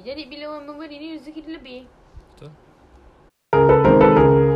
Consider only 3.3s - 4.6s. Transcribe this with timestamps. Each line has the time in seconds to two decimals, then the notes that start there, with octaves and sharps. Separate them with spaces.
3.53 C#2 G#4 A#4
3.69 A4 B4
3.84 C3 D#3 G#3 A#4 C5
4.01 A4 B4
4.16 C#2 G#4 A#4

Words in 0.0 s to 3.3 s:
Jadi bila orang memberi ni Rezeki dia lebih. Betul.